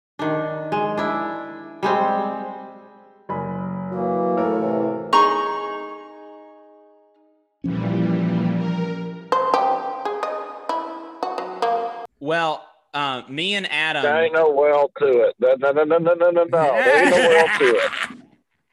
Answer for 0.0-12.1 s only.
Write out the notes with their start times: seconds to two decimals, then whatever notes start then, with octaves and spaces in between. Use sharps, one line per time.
0.19 D#3 D4
0.72 G#3
0.98 D4 E4
1.83 G3 G#3 C4
3.29 F#1 G#5 B5
3.91 E3 F#3 A#3
4.37 A2 A4 A#4 C#5
4.56 C3 E3
5.13 D#4 G#4 A#5 C#6
7.64 A#2 E3 F3 G3 C#4
8.56 A#4
9.32 C5
9.54 G4
10.05 G#4
10.23 D#5
10.69 E4
11.23 F#4
11.38 F#3
11.62 A#3